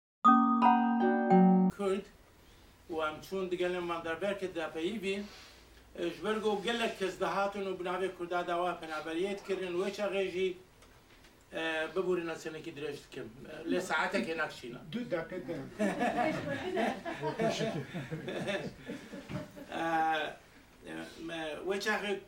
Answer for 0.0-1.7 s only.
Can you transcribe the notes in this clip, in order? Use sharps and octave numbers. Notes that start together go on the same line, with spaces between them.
A#3 C#4 D6 D#6
F#5 G5 A#5 B5 D#6 F#6
D4 F#4 G5
F#3 G5